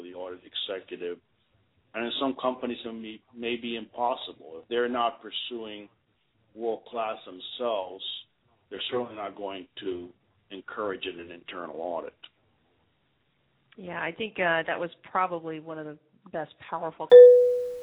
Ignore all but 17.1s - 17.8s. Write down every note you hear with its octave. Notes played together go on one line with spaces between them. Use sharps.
B4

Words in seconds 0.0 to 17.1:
the audit executive, and in some companies it may, be impossible. If they're not pursuing world-class themselves, they're certainly not going to encourage it in internal audit. Yeah, I think uh, that was probably one of the best powerful